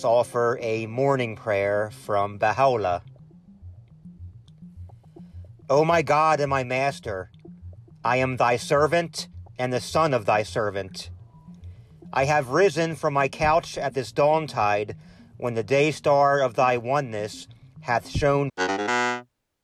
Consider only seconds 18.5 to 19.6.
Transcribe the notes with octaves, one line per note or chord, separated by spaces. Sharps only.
F#2
G2
G#2
B2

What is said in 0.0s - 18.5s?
offer a morning prayer from Baha'u'llah. O my God and my Master, I am thy servant and the son of thy servant. I have risen from my couch at this dawntide when the day star of thy oneness hath shone